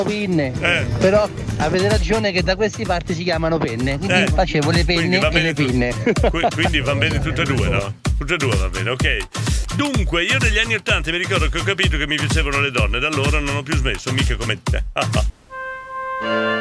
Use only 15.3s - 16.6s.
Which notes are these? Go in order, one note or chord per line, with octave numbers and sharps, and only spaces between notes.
C5
C5
A2 D5 F5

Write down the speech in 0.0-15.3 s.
pinne, Eh. però avete ragione che da queste parti si chiamano penne. Quindi Eh. facevo le penne e le pinne. Qui- Quindi va bene tutte e due, no? Tutte e due va bene, ok. Dunque, io negli anni Ottanta mi ricordo che ho capito che mi piacevano le donne, da allora non ho più smesso, mica come te.